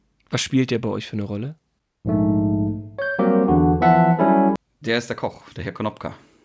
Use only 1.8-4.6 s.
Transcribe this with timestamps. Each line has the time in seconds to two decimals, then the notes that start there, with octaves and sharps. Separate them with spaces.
2.05 A#1 G#2 A3
2.99 C#5 G6
3.19 F#3 G3 A#3 C4 G4
3.48 E2 D3 F#4
3.81 E3 F3 B3 E5 F#5 A5
4.19 F#3 G3 C#4 E4 A4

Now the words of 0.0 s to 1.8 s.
Was spielt der bei euch für eine Rolle?